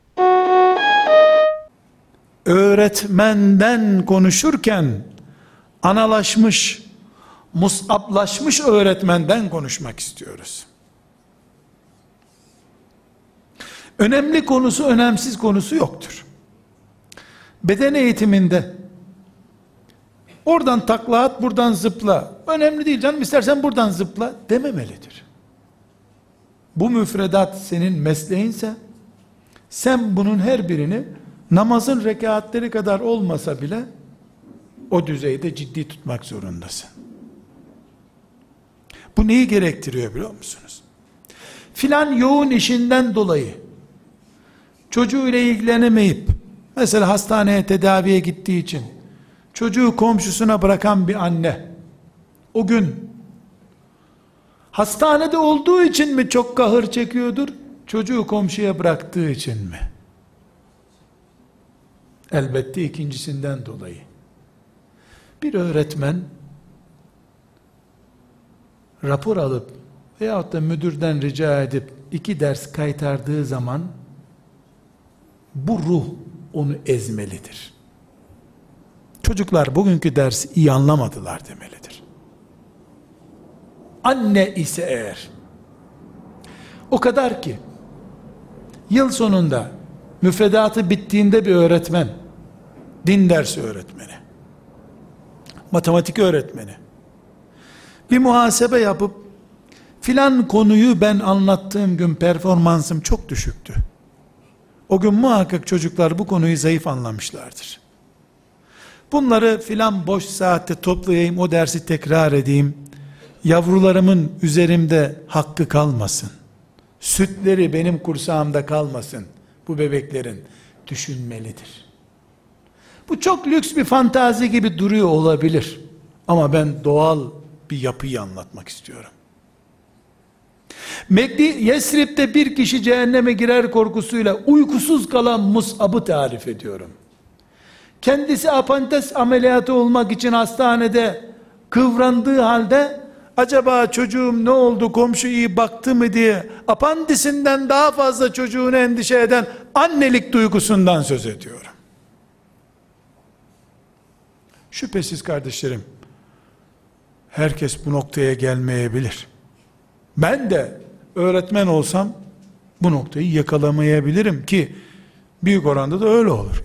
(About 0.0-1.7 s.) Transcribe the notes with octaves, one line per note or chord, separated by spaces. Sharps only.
F#4
F#4
G#5
D#5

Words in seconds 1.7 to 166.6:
öğretmenden konuşurken anallaşmış, musablaşmış öğretmenden konuşmak istiyoruz. Önemli konusu, önemsiz konusu yoktur. Beden eğitiminde oradan takla at, buradan zıpla. Önemli değil canım, istersen buradan zıpla dememelidir. Bu müfredat senin mesleğinse sen bunun her birini namazın rekatleri kadar olmasa bile o düzeyde ciddi tutmak zorundasın. Bu neyi gerektiriyor biliyor musunuz? Filan yoğun işinden dolayı çocuğuyla ilgilenemeyip mesela hastaneye tedaviye gittiği için çocuğu komşusuna bırakan bir anne o gün hastanede olduğu için mi çok kahır çekiyordur çocuğu komşuya bıraktığı için mi? Elbette ikincisinden dolayı. Bir öğretmen rapor alıp veyahut da müdürden rica edip iki ders kaytardığı zaman bu ruh onu ezmelidir. Çocuklar bugünkü ders iyi anlamadılar demelidir. Anne ise eğer o kadar ki yıl sonunda müfredatı bittiğinde bir öğretmen din dersi öğretmeni, matematik öğretmeni, bir muhasebe yapıp, filan konuyu ben anlattığım gün performansım çok düşüktü. O gün muhakkak çocuklar bu konuyu zayıf anlamışlardır. Bunları filan boş saatte toplayayım, o dersi tekrar edeyim. Yavrularımın üzerimde hakkı kalmasın. Sütleri benim kursağımda kalmasın. Bu bebeklerin düşünmelidir. Bu çok lüks bir fantazi gibi duruyor olabilir. Ama ben doğal bir yapıyı anlatmak istiyorum. Mekdi Yesrib'de bir kişi cehenneme girer korkusuyla uykusuz kalan Mus'ab'ı tarif ediyorum. Kendisi apantes ameliyatı olmak için hastanede kıvrandığı halde acaba çocuğum ne oldu komşu iyi baktı mı diye apandisinden daha fazla çocuğunu endişe eden annelik duygusundan söz ediyorum. Şüphesiz kardeşlerim herkes bu noktaya gelmeyebilir. Ben de öğretmen olsam bu noktayı yakalamayabilirim ki büyük oranda da öyle olur.